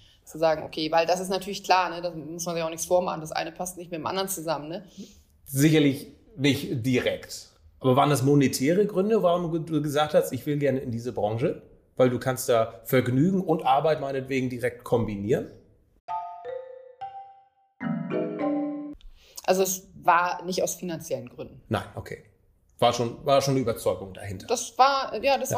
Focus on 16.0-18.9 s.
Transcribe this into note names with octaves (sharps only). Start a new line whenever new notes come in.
F5 F#5 A5 D#6
B4 C5
G5
D#3 E3 F#3 G#3 A#3 C4
D#4 F#4 G#4 B4 D#5 E5
D4 C#5 D5 G5 C6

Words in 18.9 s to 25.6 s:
Also es war nicht aus finanziellen Gründen. Nein, okay. War schon, war schon eine Überzeugung dahinter. Das war, ja, das ja.